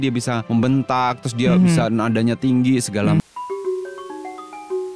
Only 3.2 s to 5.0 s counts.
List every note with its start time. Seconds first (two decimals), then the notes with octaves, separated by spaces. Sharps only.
3.36 B5
3.50 G4
3.65 F#4
3.85 C#5
3.98 C#6
4.10 D#4
4.25 F#5
4.38 D#6
4.53 G#5
4.70 F#4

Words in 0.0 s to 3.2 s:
dia bisa membentak terus dia Mhm. bisa nadanya tinggi segala Mhm.